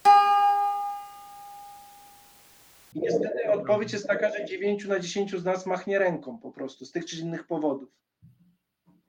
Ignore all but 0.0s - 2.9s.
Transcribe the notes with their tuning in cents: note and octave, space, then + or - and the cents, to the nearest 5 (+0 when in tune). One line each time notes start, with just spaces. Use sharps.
G#4 -40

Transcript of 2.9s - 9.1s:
I niestety to odpowiedź jest taka, że 9 na 10 z nas machnie ręką po prostu, z tych czy innych powodów.